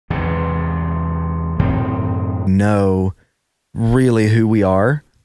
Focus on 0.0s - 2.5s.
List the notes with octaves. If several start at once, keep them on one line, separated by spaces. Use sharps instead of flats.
E2 G#2 C3
F#2 A2 D#3 C4